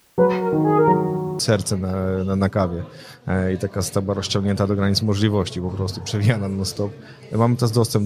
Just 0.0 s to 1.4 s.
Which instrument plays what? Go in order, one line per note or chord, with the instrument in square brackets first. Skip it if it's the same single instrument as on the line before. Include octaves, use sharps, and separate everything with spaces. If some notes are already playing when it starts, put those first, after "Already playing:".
[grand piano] F#3 [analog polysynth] B4
[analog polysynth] A#4
[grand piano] D#3
[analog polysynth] G#4
A#4
[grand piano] F#3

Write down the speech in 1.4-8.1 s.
serce na, na, na kawie. E, I ta kaseta była rozciągnięta do granic możliwości, po prostu przewijana non stop. Mamy teraz dostęp